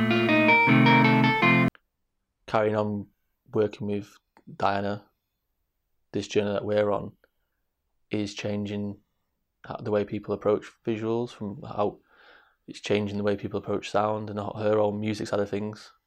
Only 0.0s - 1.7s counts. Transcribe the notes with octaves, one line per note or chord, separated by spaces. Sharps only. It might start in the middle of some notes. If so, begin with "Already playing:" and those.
Already playing: A#2 A3
F4
D#4
A#4
C3 D#3 A3
A#4
A4
A4
C3 F3 A3 F4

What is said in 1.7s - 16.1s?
carrying on working with Diana, this journey that we're on, is changing the way people approach visuals, from how it's changing the way people approach sound and her own music side of things